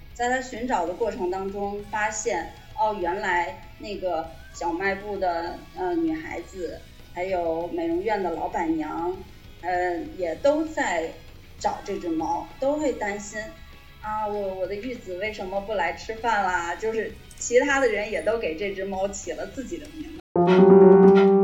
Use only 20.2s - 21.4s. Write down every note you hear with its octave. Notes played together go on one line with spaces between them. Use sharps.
F3
F#3
G3
G3
F#3
F#3
G3